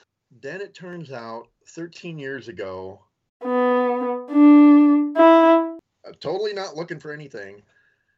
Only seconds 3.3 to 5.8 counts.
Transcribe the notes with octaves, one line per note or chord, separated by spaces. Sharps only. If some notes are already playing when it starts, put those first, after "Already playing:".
B3
D4
E4